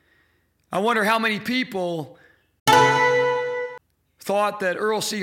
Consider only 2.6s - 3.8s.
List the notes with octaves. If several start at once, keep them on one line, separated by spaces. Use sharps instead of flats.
A4
B4